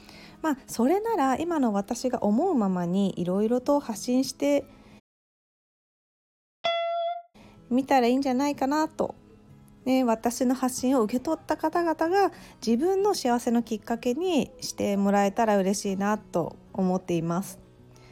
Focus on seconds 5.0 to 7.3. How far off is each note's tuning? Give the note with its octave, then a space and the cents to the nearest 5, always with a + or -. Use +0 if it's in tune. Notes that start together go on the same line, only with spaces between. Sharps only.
E5 +45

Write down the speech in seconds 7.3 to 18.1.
みたらいいんじゃないかなとね、私の発信を受け取った方々が自分の幸せのきっかけにしてもらえたら嬉しいなと思っています。